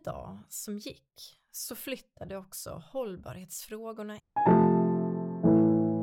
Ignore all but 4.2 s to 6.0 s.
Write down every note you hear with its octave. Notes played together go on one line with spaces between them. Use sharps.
G#5
C3 F3 A3 A5
A2 E3 A3